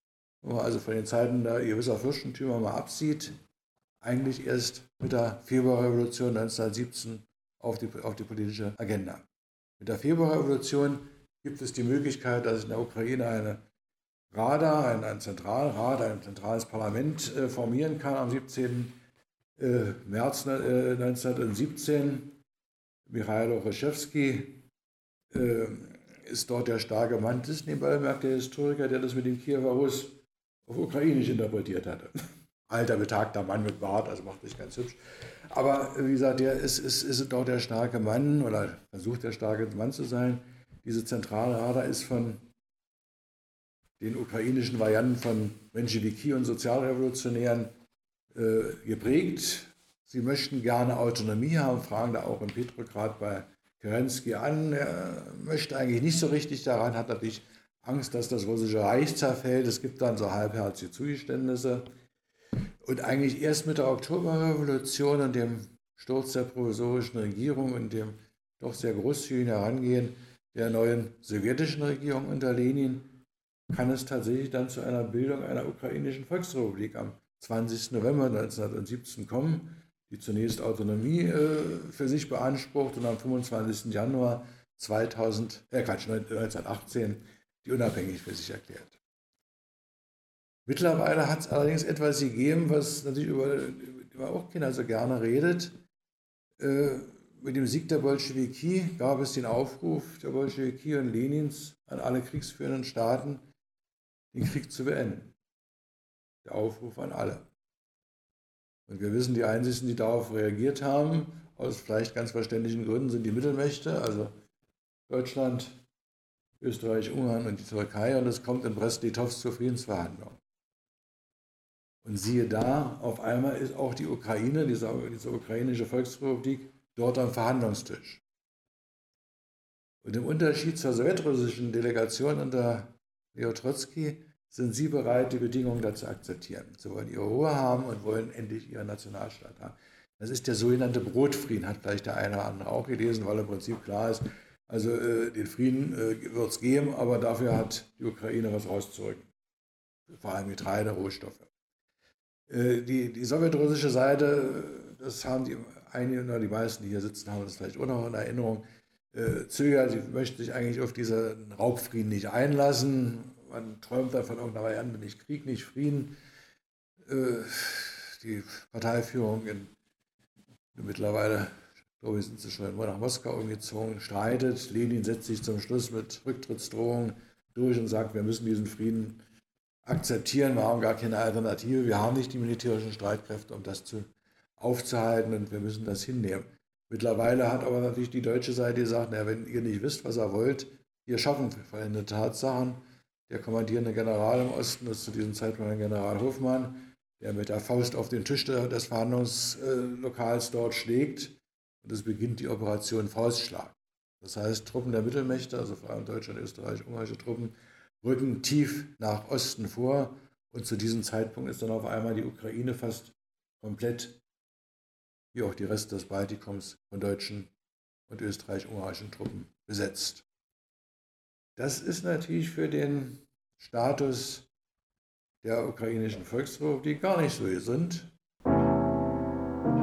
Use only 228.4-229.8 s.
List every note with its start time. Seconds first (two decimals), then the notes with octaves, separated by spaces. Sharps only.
228.45 E2 C3 E3 A3 C#4
229.65 C3 D#3 G3 A#3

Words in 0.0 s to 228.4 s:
wo man also von den Zeiten der gewisser Fürstentümer mal absieht, eigentlich erst mit der Februarrevolution 1917 auf die, auf die politische Agenda. Mit der Februarrevolution gibt es die Möglichkeit, dass in der Ukraine eine Rada, ein, ein Zentralrat, ein zentrales Parlament äh, formieren kann am 17. Äh, März äh, 1917. Michailo Reshevsky äh, ist dort der starke Mann. Das ist nebenbei der Historiker, der das mit dem Kiewer Russ auf Ukrainisch interpretiert hatte alter, betagter Mann mit Bart, also macht sich ganz hübsch. Aber wie gesagt, der ist, ist, ist dort der starke Mann oder versucht der starke Mann zu sein. Diese Zentralrada ist von den ukrainischen Varianten von Menschewiki und Sozialrevolutionären äh, geprägt. Sie möchten gerne Autonomie haben, fragen da auch in Petrograd bei Kerensky an. Er möchte eigentlich nicht so richtig daran, hat natürlich Angst, dass das russische Reich zerfällt. Es gibt dann so halbherzige Zugeständnisse. Und eigentlich erst mit der Oktoberrevolution und dem Sturz der provisorischen Regierung und dem doch sehr großzügigen Herangehen der neuen sowjetischen Regierung unter Lenin kann es tatsächlich dann zu einer Bildung einer ukrainischen Volksrepublik am 20. November 1917 kommen, die zunächst Autonomie äh, für sich beansprucht und am 25. Januar 2000, äh, Quatsch, 1918 die unabhängig für sich erklärt. Mittlerweile hat es allerdings etwas gegeben, was natürlich über, über auch keiner so gerne redet. Äh, mit dem Sieg der Bolschewiki gab es den Aufruf der Bolschewiki und Lenins an alle kriegsführenden Staaten, den Krieg zu beenden. Der Aufruf an alle. Und wir wissen, die Einzigen, die darauf reagiert haben, aus vielleicht ganz verständlichen Gründen, sind die Mittelmächte, also Deutschland, Österreich, Ungarn und die Türkei. Und es kommt in Brest-Litovsk zur Friedensverhandlung. Und siehe da, auf einmal ist auch die Ukraine, diese, diese ukrainische Volksrepublik, dort am Verhandlungstisch. Und im Unterschied zur sowjetrussischen Delegation unter Leo Trotsky sind sie bereit, die Bedingungen dazu akzeptieren. Sie wollen ihre Ruhe haben und wollen endlich ihren Nationalstaat haben. Das ist der sogenannte Brotfrieden, hat vielleicht der eine oder andere auch gelesen, weil im Prinzip klar ist, also äh, den Frieden äh, wird es geben, aber dafür hat die Ukraine was rauszurücken. Vor allem Getreide, Rohstoffe. Äh, die, die sowjetrussische Seite, das haben die einige oder die meisten, die hier sitzen, haben das vielleicht auch noch in Erinnerung, äh, zögert, sie möchten sich eigentlich auf diesen Raubfrieden nicht einlassen. Man träumt da von irgendeiner Variante, nicht Krieg, nicht Frieden. Äh, die Parteiführung in, mittlerweile, glaube ich, sind sie schon immer nach Moskau umgezogen, streitet. Lenin setzt sich zum Schluss mit Rücktrittsdrohungen durch und sagt, wir müssen diesen Frieden akzeptieren, wir haben gar keine Alternative, wir haben nicht die militärischen Streitkräfte, um das zu, aufzuhalten und wir müssen das hinnehmen. Mittlerweile hat aber natürlich die deutsche Seite gesagt, na, wenn ihr nicht wisst, was ihr wollt, ihr schaffen veränderte Tatsachen. Der kommandierende General im Osten ist zu diesem Zeitpunkt General Hofmann, der mit der Faust auf den Tisch des Verhandlungslokals dort schlägt und es beginnt die Operation Faustschlag. Das heißt, Truppen der Mittelmächte, also vor allem Deutschland, Österreich, ungarische Truppen, rücken tief nach Osten vor und zu diesem Zeitpunkt ist dann auf einmal die Ukraine fast komplett, wie auch die Reste des Baltikums, von deutschen und österreich-ungarischen Truppen besetzt. Das ist natürlich für den Status der ukrainischen Volksrepublik gar nicht so sind.